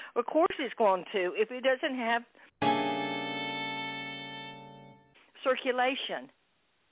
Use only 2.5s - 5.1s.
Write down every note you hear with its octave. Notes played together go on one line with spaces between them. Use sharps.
C#3 G3 A#3 D4 G#4 A4 E5 G#5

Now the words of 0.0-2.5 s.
of course it's going to if it doesn't have